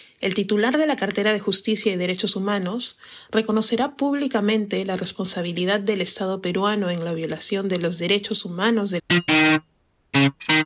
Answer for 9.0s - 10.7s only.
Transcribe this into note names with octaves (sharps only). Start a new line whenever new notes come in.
F3
D#3
C#3
D#3